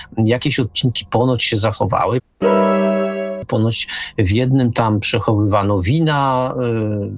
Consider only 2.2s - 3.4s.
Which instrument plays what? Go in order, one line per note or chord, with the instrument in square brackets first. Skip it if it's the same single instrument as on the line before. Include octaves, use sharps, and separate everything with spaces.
[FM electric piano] G3 [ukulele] D#4 A#4 B4 [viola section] G4 E5 [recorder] C#5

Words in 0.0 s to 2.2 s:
jakieś odcinki ponoć się zachowały.